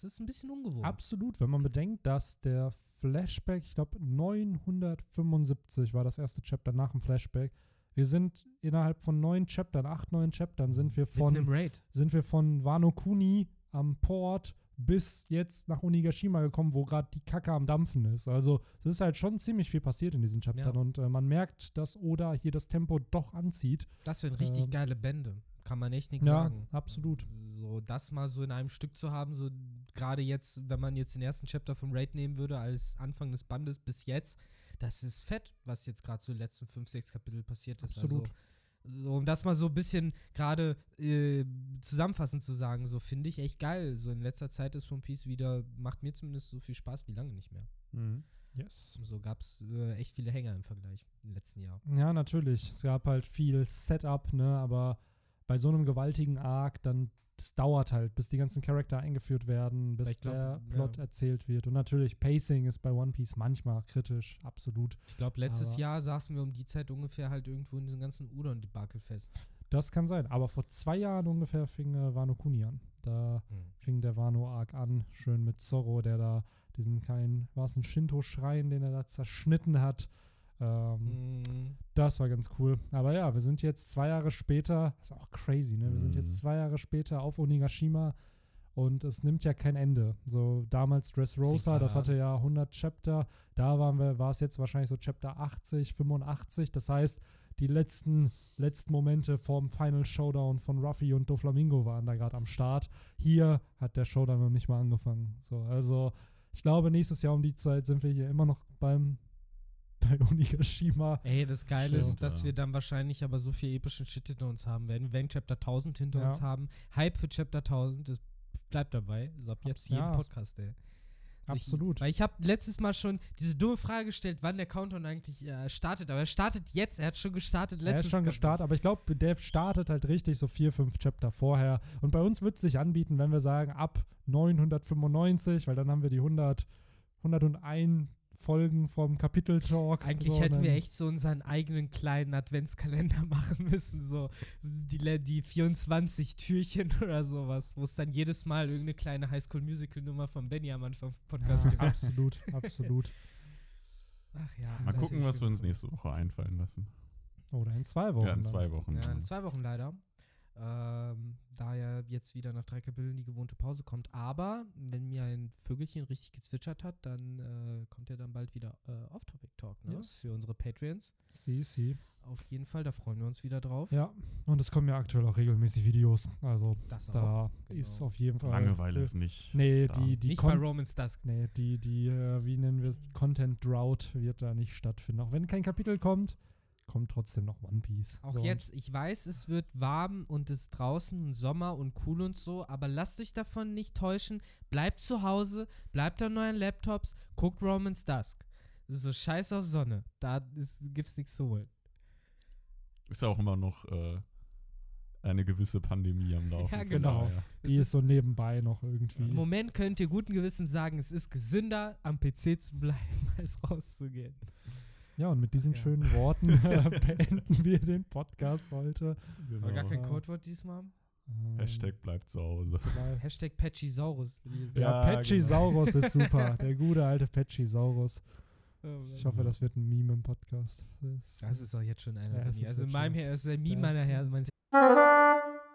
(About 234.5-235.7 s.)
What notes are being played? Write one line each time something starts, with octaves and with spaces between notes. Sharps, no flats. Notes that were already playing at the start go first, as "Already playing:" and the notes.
C#4
C4
B3
D4